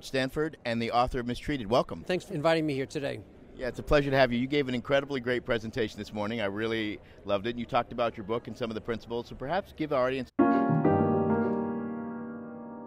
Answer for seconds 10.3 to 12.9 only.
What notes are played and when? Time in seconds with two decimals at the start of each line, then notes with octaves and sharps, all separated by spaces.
10.39 A#3 C#4 F4
10.54 G3
10.69 D#3
10.84 G2 D#4 G4
10.99 A#3
11.14 G3
11.30 A#3
11.45 G3